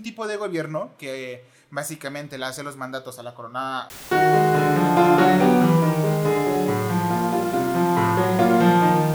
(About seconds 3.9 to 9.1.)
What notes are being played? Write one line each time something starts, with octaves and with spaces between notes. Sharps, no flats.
D#3 F#4
G#3
D3
F3
D3 F4
F#3 F#4
B3 G4
E3
D#3
G#3
D3 G#4
F#3
A2
F3
A#2 F4
G3 F4
C3 F4
F3
A2
F#3
A#2 F4
F3
D#3